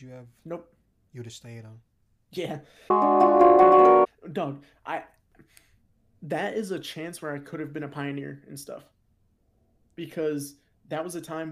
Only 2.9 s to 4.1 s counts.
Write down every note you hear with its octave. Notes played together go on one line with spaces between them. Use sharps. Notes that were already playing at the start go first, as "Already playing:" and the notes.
Already playing: G#3 F#4
D4
F4 F#4
F3 F4
F#3 F#4
F#4
B3
A#4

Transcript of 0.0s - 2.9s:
you have Nope. you would have stayed on? Yeah,